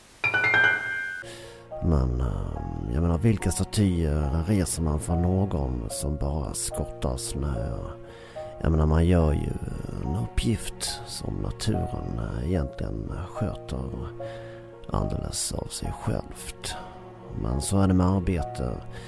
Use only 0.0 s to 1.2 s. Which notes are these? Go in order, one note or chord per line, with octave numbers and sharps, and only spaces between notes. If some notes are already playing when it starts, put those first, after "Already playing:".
D7
F#6
C7
G6
F#6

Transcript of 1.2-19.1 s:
Men jag menar vilka statyer reser man för någon som bara skottar snö? Jag menar man gör ju en uppgift som naturen eh, egentligen sköter alldeles av sig självt. Men så är det med arbete.